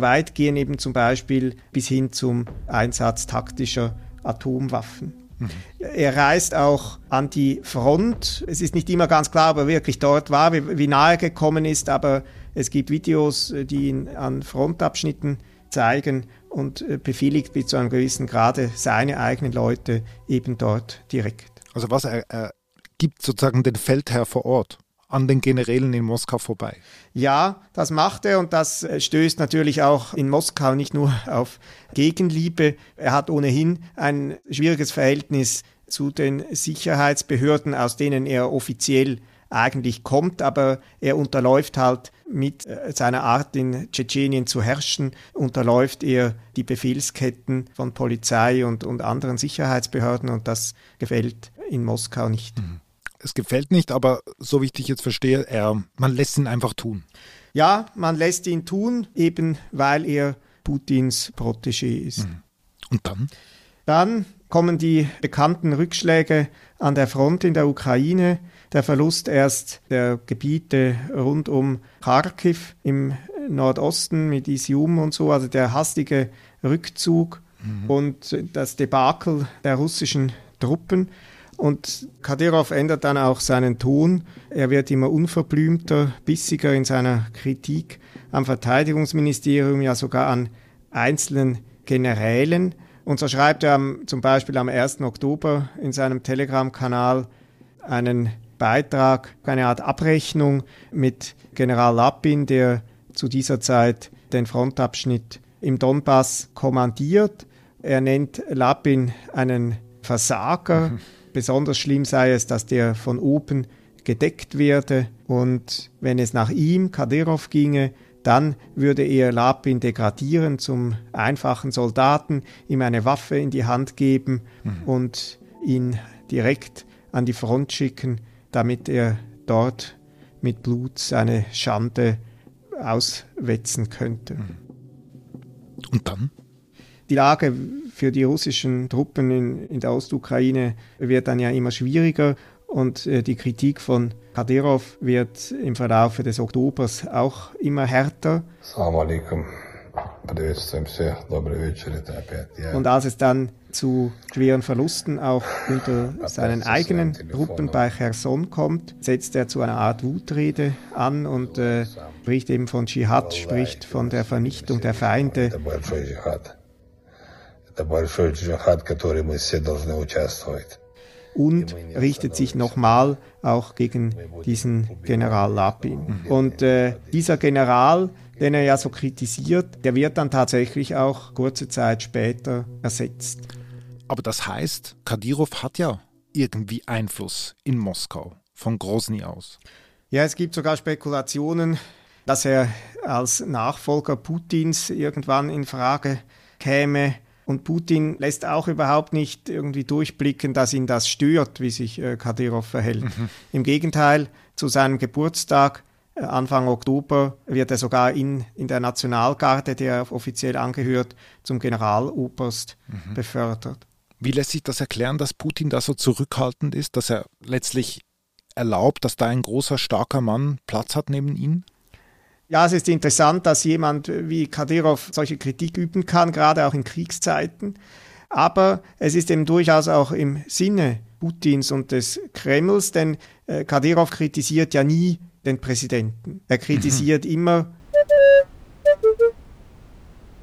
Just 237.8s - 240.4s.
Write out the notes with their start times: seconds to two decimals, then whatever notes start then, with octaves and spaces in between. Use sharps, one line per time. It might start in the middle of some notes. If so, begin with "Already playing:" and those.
237.94 D5
238.10 D5
238.18 C#5
238.86 D5
239.03 A4
239.20 A#4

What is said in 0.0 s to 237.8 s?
weit gehen, eben zum Beispiel bis hin zum Einsatz taktischer Atomwaffen. Mhm. Er reist auch an die Front. Es ist nicht immer ganz klar, ob er wirklich dort war, wie, wie nahe gekommen ist, aber es gibt Videos, die ihn an Frontabschnitten zeigen und äh, befehligt bis zu einem gewissen Grade seine eigenen Leute eben dort direkt. Also was er, er gibt sozusagen den Feldherr vor Ort an den Generälen in Moskau vorbei. Ja, das macht er und das äh, stößt natürlich auch in Moskau nicht nur auf Gegenliebe. Er hat ohnehin ein schwieriges Verhältnis zu den Sicherheitsbehörden, aus denen er offiziell eigentlich kommt, aber er unterläuft halt mit äh, seiner Art in Tschetschenien zu herrschen, unterläuft er die Befehlsketten von Polizei und, und anderen Sicherheitsbehörden und das gefällt in Moskau nicht. Mhm es gefällt nicht, aber so wie ich dich jetzt verstehe, er, man lässt ihn einfach tun. Ja, man lässt ihn tun, eben weil er Putins Protégé ist. Mhm. Und dann? Dann kommen die bekannten Rückschläge an der Front in der Ukraine, der Verlust erst der Gebiete rund um Kharkiv im Nordosten mit Isium und so, also der hastige Rückzug mhm. und das Debakel der russischen Truppen. Und Kadyrov ändert dann auch seinen Ton. Er wird immer unverblümter, bissiger in seiner Kritik am Verteidigungsministerium, ja sogar an einzelnen Generälen. Und so schreibt er am, zum Beispiel am 1. Oktober in seinem Telegram-Kanal einen Beitrag, eine Art Abrechnung mit General Lapin, der zu dieser Zeit den Frontabschnitt im Donbass kommandiert. Er nennt Lapin einen Versager. Mhm. Besonders schlimm sei es, dass der von oben gedeckt werde und wenn es nach ihm, Kadyrov, ginge, dann würde er Lapin degradieren zum einfachen Soldaten, ihm eine Waffe in die Hand geben mhm. und ihn direkt an die Front schicken, damit er dort mit Blut seine Schande auswetzen könnte. Mhm. Und dann? Die Lage für die russischen Truppen in, in der Ostukraine wird dann ja immer schwieriger und äh, die Kritik von Kadyrov wird im Verlauf des Oktobers auch immer härter. Und als es dann zu schweren Verlusten auch unter seinen eigenen Truppen bei Cherson kommt, setzt er zu einer Art Wutrede an und äh, spricht eben von Dschihad, spricht von der Vernichtung der Feinde. Und richtet sich nochmal auch gegen diesen General Lapin. Und äh, dieser General, den er ja so kritisiert, der wird dann tatsächlich auch kurze Zeit später ersetzt. Aber das heißt, Kadyrov hat ja irgendwie Einfluss in Moskau, von Grozny aus. Ja, es gibt sogar Spekulationen, dass er als Nachfolger Putins irgendwann in Frage käme. Und Putin lässt auch überhaupt nicht irgendwie durchblicken, dass ihn das stört, wie sich äh, Kadyrov verhält. Mhm. Im Gegenteil, zu seinem Geburtstag äh, Anfang Oktober wird er sogar in, in der Nationalgarde, der offiziell angehört, zum Generaloberst mhm. befördert. Wie lässt sich das erklären, dass Putin da so zurückhaltend ist, dass er letztlich erlaubt, dass da ein großer, starker Mann Platz hat neben ihm? Ja, es ist interessant, dass jemand wie Kadyrov solche Kritik üben kann, gerade auch in Kriegszeiten. Aber es ist eben durchaus auch im Sinne Putins und des Kremls, denn äh, Kadyrov kritisiert ja nie den Präsidenten. Er kritisiert mhm. immer